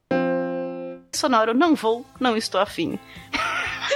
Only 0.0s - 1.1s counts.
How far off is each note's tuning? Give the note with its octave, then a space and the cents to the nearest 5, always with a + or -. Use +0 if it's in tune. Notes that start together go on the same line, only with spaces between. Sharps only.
F3 -5 C4 +10